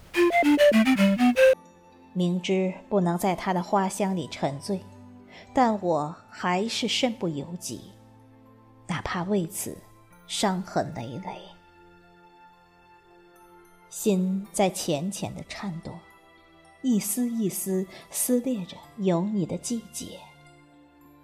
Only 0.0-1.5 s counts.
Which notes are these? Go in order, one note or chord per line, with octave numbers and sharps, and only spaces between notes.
F4
F5
D4
D5
A3
C4
G3
B3
C5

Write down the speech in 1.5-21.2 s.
明知不能在它的花香里沉醉，但我还是身不由己，哪怕为此伤痕累累，心在浅浅的颤动，一丝一丝撕裂着有你的季节。